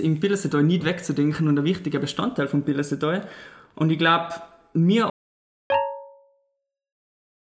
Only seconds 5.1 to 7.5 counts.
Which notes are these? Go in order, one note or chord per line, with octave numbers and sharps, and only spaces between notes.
C#5 A5 A#5